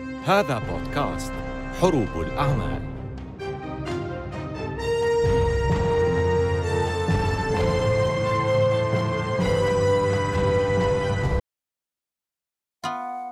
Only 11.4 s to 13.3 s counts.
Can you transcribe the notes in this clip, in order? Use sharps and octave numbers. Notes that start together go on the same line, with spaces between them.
B3 F4 F#5